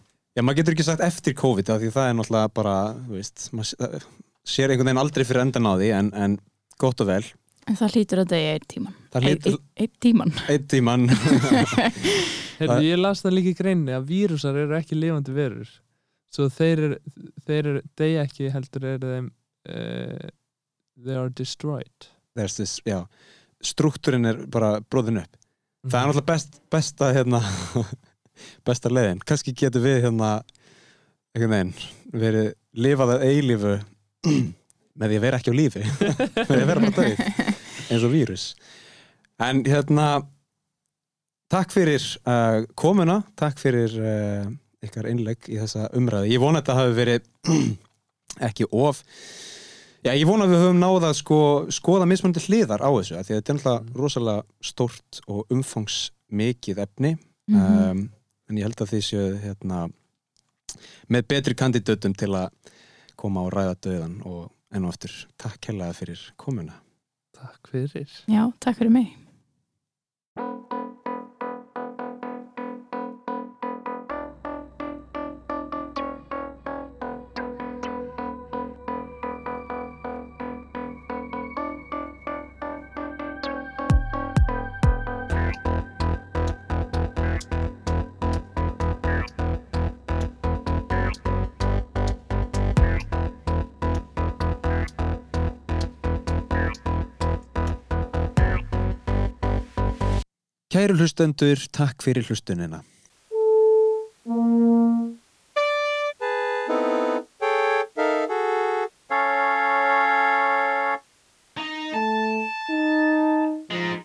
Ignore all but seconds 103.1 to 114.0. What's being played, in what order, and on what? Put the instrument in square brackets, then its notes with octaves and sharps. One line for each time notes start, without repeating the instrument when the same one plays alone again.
[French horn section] A4
A#3
[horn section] D5
[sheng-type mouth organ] G#4 B4 A5
B3 C4 D#4 E4 A4 B4
G#4 A4 C#5 G5
D#4 A4 A#4 E5 F5
F#4 G#4 A4
[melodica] C#4 A4 C#5 F5
[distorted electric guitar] D#4
[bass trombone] A3 [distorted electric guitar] A5
[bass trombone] D#4
[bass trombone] F3 [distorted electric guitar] G#3 D#4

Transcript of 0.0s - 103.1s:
já maður getur ekki sagt eftir COVID af því það er náttúrulega bara þú veist, maður sér einhvern veginn aldrei fyrir endan á því en, en gott og vel. En það hlýtur að degja einn tíman. Það hlýtur- Einn ein, ein tíman. Einn tíman. Heyrðu, ég las það líka í greinni að vírusar eru ekki lifandi verur. Svo þeir eru, þeir eru deyja ekki heldur er þeim uh, they are destroyed. There's this, já, struktúrin er bara bróðin upp það er náttúrulega best, besta hérna, besta leiðin. Kannski getur við hérna veginn verið lifað að eilífu með því að vera ekki á lífi. Með því að vera bara döið eins og vírus. En hérna takk fyrir uh, komuna. Takk fyrir uh, ykkar innlegg í þessa umræði ég vona að þetta hafi verið ekki of Já, ég vona að við höfum náða að sko, skoða mismunandi hliðar á þessu, af því að þetta er náttúrulega rosalega stórt og umfangsmikið efni, Mhm. um, en ég held að því séu hérna, með betri kandidatum til að koma og ræða döðan og enn og aftur takk kærlega fyrir komuna. Takk fyrir Já, takk fyrir mig Kæru hlustendur, takk fyrir hlustunina.